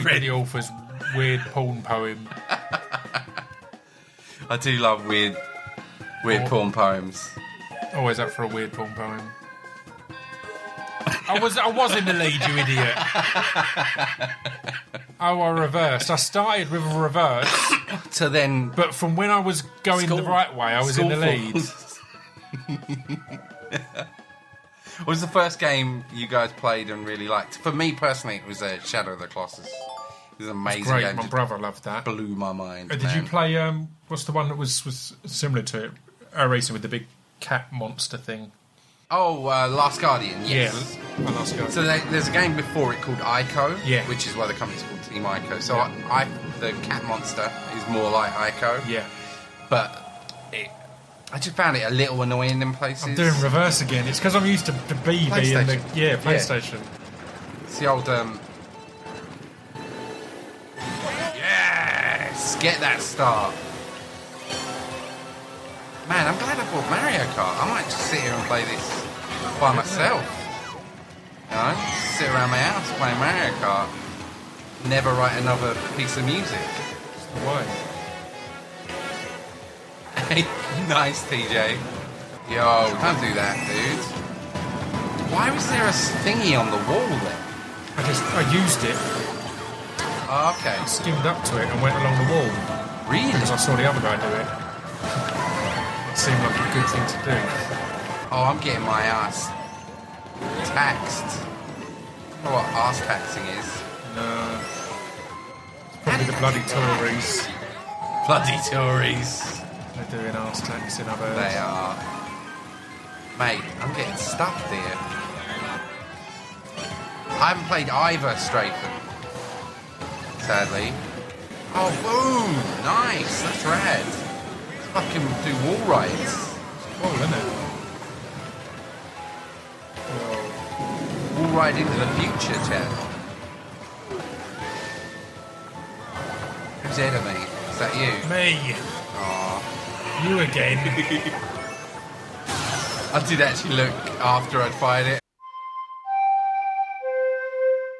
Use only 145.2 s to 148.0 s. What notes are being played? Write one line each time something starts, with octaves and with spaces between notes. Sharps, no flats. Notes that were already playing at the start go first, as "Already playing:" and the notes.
C6
G5
C5